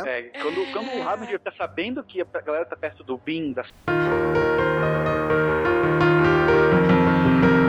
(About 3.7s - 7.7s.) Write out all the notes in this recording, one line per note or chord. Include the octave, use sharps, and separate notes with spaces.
D#3 F4
D#2
A#4
D#2
A#4
D#3
D#3 C5
D#2
D#5
D#2
D#5
D#3
D#3 A#4
D#2
D#2 F4
D#3
D#3 F4
D#2
G4
D#2
A#4
D#3
F2
F2
D#3
C3
F2 A#4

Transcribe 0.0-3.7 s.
É, quando, quando o Harbinger tá sabendo que a galera tá perto do Bin, da